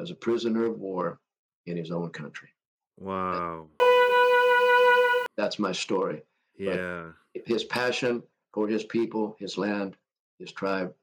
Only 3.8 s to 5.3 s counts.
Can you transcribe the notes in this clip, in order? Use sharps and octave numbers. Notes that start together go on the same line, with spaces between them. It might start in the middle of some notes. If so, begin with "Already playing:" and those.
Already playing: B4
B4